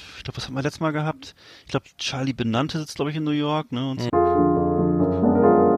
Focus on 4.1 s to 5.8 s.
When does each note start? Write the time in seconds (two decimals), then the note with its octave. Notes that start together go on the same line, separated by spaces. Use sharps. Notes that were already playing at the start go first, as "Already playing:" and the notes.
4.12 F2 F4 G#4
4.34 D3 F3
4.56 F2
4.78 D3 F3
5.00 F#2
5.22 D3 G#3 B3 D4
5.35 A#4
5.42 F#2 F4 G#4